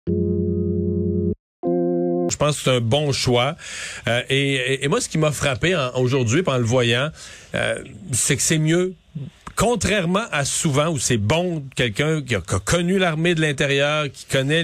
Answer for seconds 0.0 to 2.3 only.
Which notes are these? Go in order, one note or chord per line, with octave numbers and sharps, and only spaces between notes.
F#2 F3 G#3
F3 C4 F4